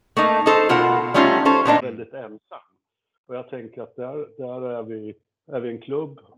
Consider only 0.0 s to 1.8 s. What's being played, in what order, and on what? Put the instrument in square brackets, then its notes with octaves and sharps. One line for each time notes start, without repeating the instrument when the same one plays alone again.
[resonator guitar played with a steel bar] A3 A#3 D#4
D#4 A4 C5
B2 F4 A#4 F#5
G3 A3 C#4 D#4 F4
C#4 A4 C5
A#2 B3 D4 D#4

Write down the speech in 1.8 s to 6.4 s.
väldigt ensam. Och jag tänker att där, där är, vi, är vi en klubb